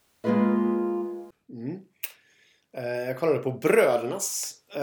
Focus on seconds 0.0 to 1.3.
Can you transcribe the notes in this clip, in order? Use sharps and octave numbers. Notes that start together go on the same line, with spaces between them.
G#3 A#3 F4 G#4 B4 D#5